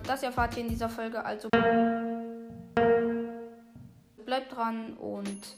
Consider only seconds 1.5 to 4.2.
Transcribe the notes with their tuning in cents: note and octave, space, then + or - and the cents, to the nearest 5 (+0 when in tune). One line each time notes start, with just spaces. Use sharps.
A#3 -25
A#3 -10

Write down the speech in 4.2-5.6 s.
bleibt dran und